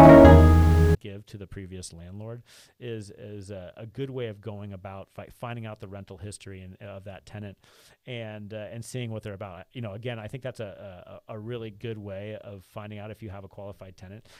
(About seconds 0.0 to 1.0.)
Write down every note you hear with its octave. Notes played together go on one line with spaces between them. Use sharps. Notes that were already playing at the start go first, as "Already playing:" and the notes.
Already playing: D#2 D#3 C#4 D#4 E4
A#4
E2 D#3 G#4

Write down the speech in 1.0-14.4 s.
give to the previous landlord is is a, a good way of going about fi- finding out the rental history and, of that tenant, and uh, and seeing what they're about. You know, again, I think that's a, a a really good way of finding out if you have a qualified tenant.